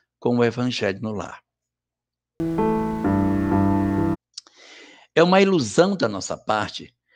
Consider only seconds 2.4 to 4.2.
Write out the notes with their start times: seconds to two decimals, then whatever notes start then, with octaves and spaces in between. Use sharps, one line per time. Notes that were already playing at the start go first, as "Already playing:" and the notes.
Already playing: E3
2.58 A3
3.04 G2
3.52 G2
3.98 E3